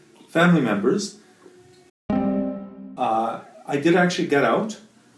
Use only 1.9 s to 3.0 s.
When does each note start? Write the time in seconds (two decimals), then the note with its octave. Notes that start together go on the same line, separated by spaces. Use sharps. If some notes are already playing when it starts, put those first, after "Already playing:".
2.10 G#3
2.12 C4
2.15 G3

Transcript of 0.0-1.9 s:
family members.